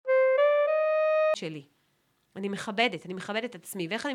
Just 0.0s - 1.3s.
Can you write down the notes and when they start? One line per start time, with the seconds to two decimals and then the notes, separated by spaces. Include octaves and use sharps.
0.08 C5
0.38 D5
0.67 D#5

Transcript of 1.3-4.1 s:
שלי. אני מכבדת, אני מכבדת את עצמי. ואיך אני